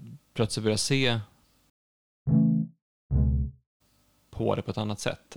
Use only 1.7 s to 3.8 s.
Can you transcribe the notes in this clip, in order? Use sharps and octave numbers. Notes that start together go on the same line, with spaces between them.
C#3 E3 A3 C#4
C#2 B2 G#3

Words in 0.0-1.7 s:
plötsligt börjar se